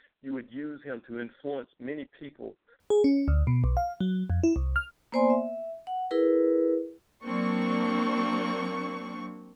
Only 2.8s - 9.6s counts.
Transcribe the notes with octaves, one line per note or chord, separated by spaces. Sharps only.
G#4
C#4
D2
B2
B1
F5
F#3
F2
E4
C2
F6
A#3 B3 C5 D5 G#5 C6
E5
F#5
E4 G#4 A#4 B4
F#3 A#3 C4 D4 C#6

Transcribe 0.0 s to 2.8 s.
you would use him to influence many people,